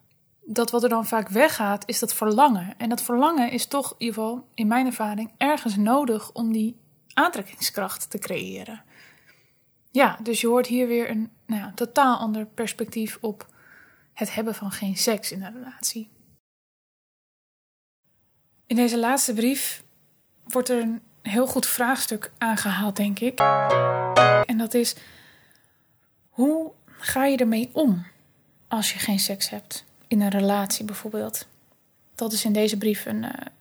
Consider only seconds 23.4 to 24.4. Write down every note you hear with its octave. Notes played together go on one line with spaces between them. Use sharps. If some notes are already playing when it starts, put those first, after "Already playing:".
Already playing: C#3 G#3 C#5 E5
B2 F#3
B2 G#3 D#5 F#5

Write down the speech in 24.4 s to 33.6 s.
En dat is: hoe ga je ermee om als je geen seks hebt? In een relatie bijvoorbeeld. Dat is in deze brief een, uh,